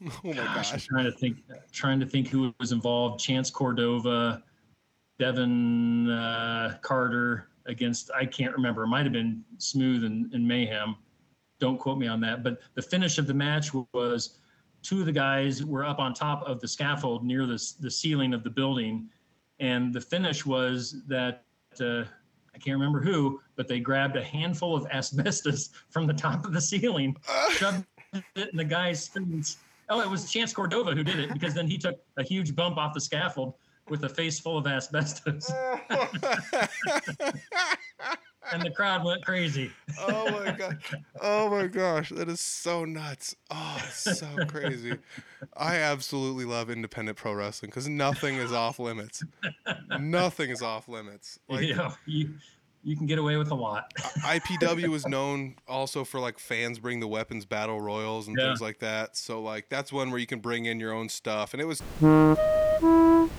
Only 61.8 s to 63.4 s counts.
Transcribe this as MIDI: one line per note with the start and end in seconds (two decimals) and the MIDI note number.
62.00 62.35 51
62.36 62.77 75
62.81 63.23 64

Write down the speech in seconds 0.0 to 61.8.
my gosh, gosh, trying to think, trying to think who was involved. Chance Cordova, Devin uh, Carter against I can't remember. It might have been Smooth and, and Mayhem. Don't quote me on that. But the finish of the match was two of the guys were up on top of the scaffold near the the ceiling of the building, and the finish was that. Uh, I can't remember who, but they grabbed a handful of asbestos from the top of the ceiling, shoved it in the guy's face. Oh, it was Chance Cordova who did it because then he took a huge bump off the scaffold with a face full of asbestos. and the crowd went crazy. oh my god, oh my gosh, that is so nuts. Oh, it's so crazy. I absolutely love independent pro wrestling because nothing is off limits. Nothing is off limits. Like you know, you, you can get away with a lot. IPW is known also for like fans bring the weapons battle royals and Yeah. things like that. So like that's one where you can bring in your own stuff, and it was